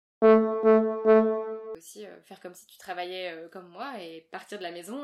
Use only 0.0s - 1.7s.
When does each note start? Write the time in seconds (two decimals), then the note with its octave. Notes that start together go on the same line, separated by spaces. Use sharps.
0.22 A3
0.64 A3
1.06 A3